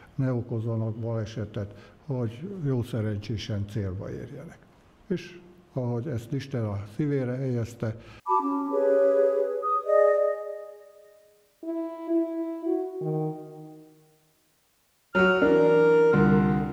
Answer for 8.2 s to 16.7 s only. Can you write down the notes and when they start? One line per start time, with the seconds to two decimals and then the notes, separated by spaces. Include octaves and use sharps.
8.27 F#4 A5 B5 D6
8.40 C#4
8.71 G4 G#4 B4 C#5
9.62 D#6
9.85 G#4 D5 D#5
11.64 E4
12.11 E4
12.66 F#4
13.01 D#3
15.15 F#3 F#4 F6
15.42 E3 D4 A#4
16.13 C2 D3 F4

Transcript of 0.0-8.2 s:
ne okozzanak balesetet, hogy jó szerencsésen célba érjenek. És ahogy ezt Isten a szívére helyezte,